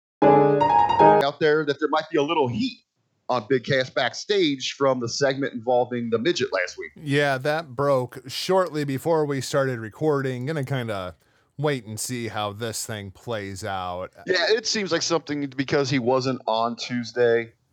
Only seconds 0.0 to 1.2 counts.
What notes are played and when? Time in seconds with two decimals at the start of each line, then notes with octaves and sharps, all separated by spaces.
0.22 D3 G#3 D4 G#5
0.61 A#5
0.69 G#5
0.79 A#5
0.89 A#5
0.99 D#3 G#3 D#4 G#5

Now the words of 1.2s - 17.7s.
out there that there might be a little heat on Big Cass backstage from the segment involving the midget last week. Yeah, that broke shortly before we started recording. Gonna kind of wait and see how this thing plays out. Yeah, it seems like something because he wasn't on Tuesday.